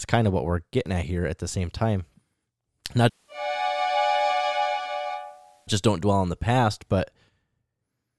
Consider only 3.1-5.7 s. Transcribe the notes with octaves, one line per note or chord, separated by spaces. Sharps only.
D5 F#5 G#5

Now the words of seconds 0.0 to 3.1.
kind of what we're getting at here. At the same time, not